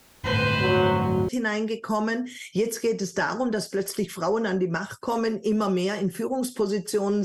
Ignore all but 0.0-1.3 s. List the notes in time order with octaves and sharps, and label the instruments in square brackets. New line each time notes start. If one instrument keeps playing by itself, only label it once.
[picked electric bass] G1 A2 [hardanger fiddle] B4 C5
[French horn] F#3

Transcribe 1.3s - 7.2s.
hineingekommen. Jetzt geht es darum, dass plötzlich Frauen an die Macht kommen, immer mehr in Führungspositionen